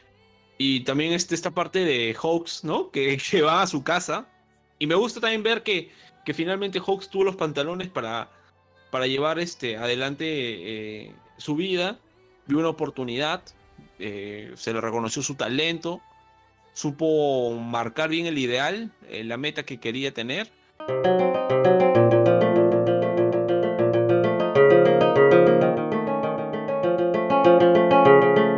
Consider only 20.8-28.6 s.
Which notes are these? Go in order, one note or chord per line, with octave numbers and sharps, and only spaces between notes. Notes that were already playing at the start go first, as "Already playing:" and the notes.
Already playing: D#4
C3
F#3
C4
D#4
C3
F#3
C4
A#2
A#2
F3
A3
A#2
A#2
F3
A3
A#2
A#2
F3
A3
A#2
A#2
F3
A3
D#4
C#3
F3
A#3
D#4
C#3
F3
A#3
D#3
D#3
A3
C#4
D#3
D#3
A3
C#4
F3
F3
A3
C#4
F3
F3
A3
C#4
C#3
C#3
A3